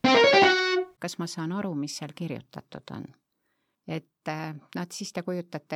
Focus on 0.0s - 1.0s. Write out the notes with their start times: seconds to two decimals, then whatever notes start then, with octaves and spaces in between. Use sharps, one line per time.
0.05 C4
0.14 A#4
0.24 C#5
0.33 G4
0.43 F#4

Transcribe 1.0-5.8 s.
kas ma saan aru, mis seal kirjutatud on. et noh, siis te kujutate